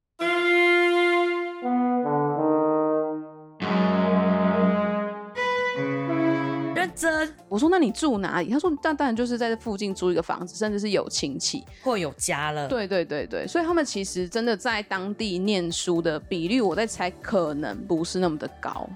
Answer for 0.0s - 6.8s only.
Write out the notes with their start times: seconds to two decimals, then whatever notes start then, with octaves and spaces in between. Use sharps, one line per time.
0.20 F4
1.63 B3
2.04 D3
2.37 D#3
3.62 F#2 G#3
5.36 B4
5.76 C#3
6.09 E4